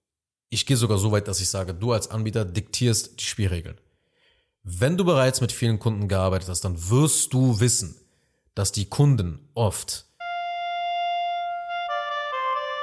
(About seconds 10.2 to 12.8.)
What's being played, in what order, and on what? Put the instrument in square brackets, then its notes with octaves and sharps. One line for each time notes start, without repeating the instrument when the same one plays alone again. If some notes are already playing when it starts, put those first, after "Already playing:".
Already playing: [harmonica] F5
F5
D5
D5
C5
D5